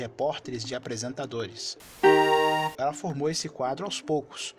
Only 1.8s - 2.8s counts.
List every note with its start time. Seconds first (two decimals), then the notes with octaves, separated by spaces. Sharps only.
2.03 D#3 G4 A#5